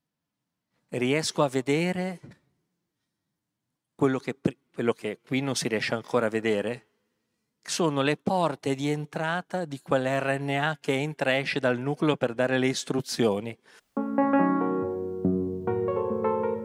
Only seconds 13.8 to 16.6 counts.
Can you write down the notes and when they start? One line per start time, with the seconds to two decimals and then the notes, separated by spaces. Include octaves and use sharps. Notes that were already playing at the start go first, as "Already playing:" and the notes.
13.97 A3 C#4
14.18 C#4
14.33 C#4
14.39 F#3 D#4
14.61 F#4 A#4
14.82 F#2
15.25 F#2
15.67 A2 F#4 A#4
15.88 C#5
15.96 A4 C5
16.10 A3
16.24 A4 C5
16.43 A#4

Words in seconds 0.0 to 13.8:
Riesco a vedere quello che, quello che qui non si riesce ancora a vedere, sono le porte di entrata di quell'RNA che entra e esce dal nucleo per dare le istruzioni.